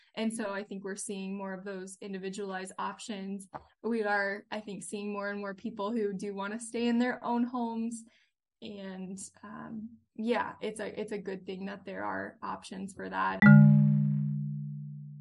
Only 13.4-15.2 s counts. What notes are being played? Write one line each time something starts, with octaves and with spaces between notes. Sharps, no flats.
D3 G#3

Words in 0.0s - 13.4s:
And so I think we're seeing more of those individualized options. We are, I think, seeing more and more people who do want to stay in their own homes and um, yeah, it's a it's a good thing that there are options for that